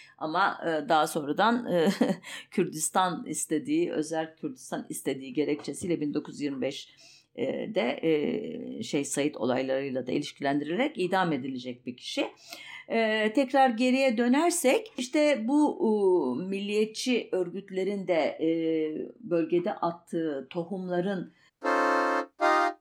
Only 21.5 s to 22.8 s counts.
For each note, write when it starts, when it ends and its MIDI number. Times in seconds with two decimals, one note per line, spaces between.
21.64 22.19 61
21.64 22.19 63
21.64 22.19 65
21.64 22.19 69
21.64 22.19 72
22.41 22.67 63
22.41 22.67 65
22.41 22.67 67
22.41 22.67 75
22.41 22.67 77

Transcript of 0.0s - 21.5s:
ama e, daha sonradan e, Kürdistan istediği, özel Kürdistan istediği gerekçesiyle 1925 e, de e, şey Said olaylarıyla da ilişkilendirilerek idam edilecek bir kişi. Ee, tekrar geriye dönersek işte bu e, milliyetçi örgütlerin de e, bölgede attığı tohumların